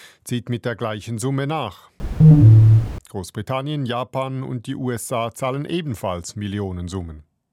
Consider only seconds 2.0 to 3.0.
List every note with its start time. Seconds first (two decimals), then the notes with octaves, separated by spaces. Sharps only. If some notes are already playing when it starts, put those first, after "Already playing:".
2.20 D#3
2.30 D4
2.41 A2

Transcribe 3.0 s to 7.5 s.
Großbritannien, Japan und die USA zahlen ebenfalls Millionensummen.